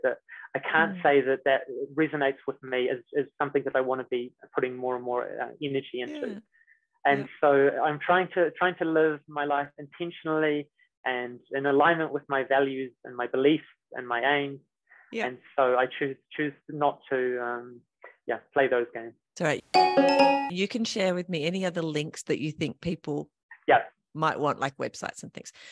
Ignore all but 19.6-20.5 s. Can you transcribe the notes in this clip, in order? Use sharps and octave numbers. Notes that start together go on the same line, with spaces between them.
F#4 F#5 G#5
C#4
A5
C#4 G#5 A#5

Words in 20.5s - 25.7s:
You can share with me any other links that you think people yeah. might want, like websites and things.